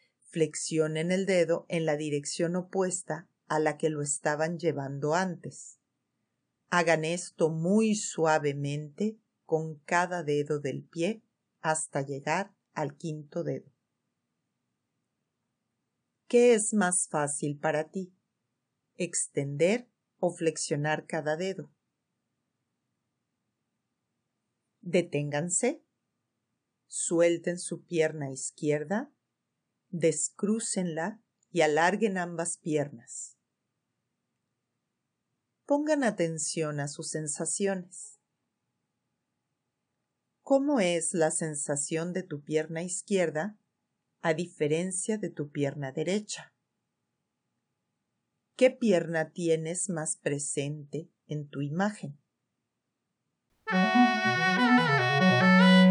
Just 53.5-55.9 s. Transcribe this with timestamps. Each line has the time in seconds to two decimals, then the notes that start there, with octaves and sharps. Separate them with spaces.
53.68 A4
53.73 F#3 F#4
53.83 A3
53.95 B3
54.04 A3
54.15 A3
54.26 B2
54.36 E3
54.46 F#3
54.57 B3 B4
54.68 B3 A4
54.78 E3 B4
54.88 C#3 A4
54.99 B2 F#4
55.10 C#3
55.20 F#3 F#4
55.31 B2
55.41 F#3 A4
55.62 B4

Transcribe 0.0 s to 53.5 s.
flexionen el dedo en la dirección opuesta a la que lo estaban llevando antes. Hagan esto muy suavemente con cada dedo del pie hasta llegar al quinto dedo. ¿Qué es más fácil para ti? ¿Extender o flexionar cada dedo? Deténganse, suelten su pierna izquierda, descrúcenla y alarguen ambas piernas. Pongan atención a sus sensaciones. ¿Cómo es la sensación de tu pierna izquierda a diferencia de tu pierna derecha. ¿Qué pierna tienes más presente en tu imagen?